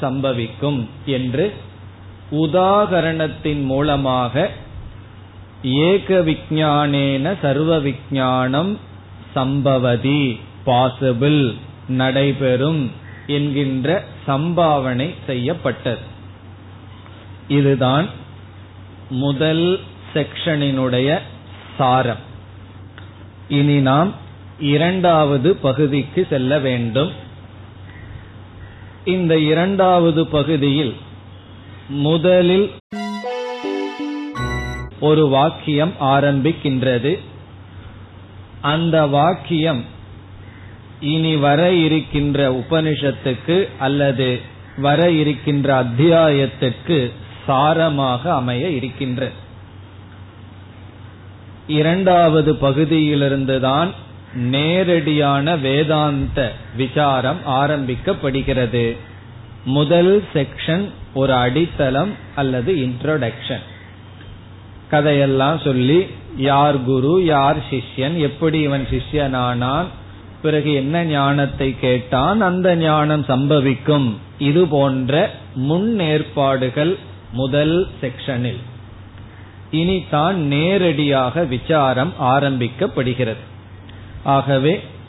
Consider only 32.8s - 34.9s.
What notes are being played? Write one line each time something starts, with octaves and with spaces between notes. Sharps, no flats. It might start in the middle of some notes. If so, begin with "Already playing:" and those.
G#3 F5 B5
B3 A4 B4 F#5
D4 G4
D4
C2 B2 C#6 F#6 B6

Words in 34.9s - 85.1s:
ஒரு வாக்கியம் ஆரம்பிக்கின்றது. அந்த வாக்கியம் இனி வர இருக்கின்ற உபனிஷத்துக்கு அல்லது வர இருக்கின்ற அத்தியாயத்துக்கு சாரமாக அமைய இருக்கின்ற. இரண்டாவது பகுதியிலிருந்துதான் நேரடியான வேதாந்த விசாரம் ஆரம்பிக்கப்படுகிறது. முதல் செக்ஷன் ஒரு அடித்தளம் அல்லது இன்ட்ரோடக்ஷன் கதையெல்லாம் சொல்லி யார் குரு யார் சிஷ்யன் எப்படி இவன் சிஷ்யனானான் பிறகு என்ன ஞானத்தை கேட்டான்? அந்த ஞானம் சம்பவிக்கும். இது போன்ற முன்னேற்பாடுகள் முதல் செக்ஷனில். இனி தான் நேரடியாக விசாரம் ஆரம்பிக்கப்படுகிறது. ஆகவே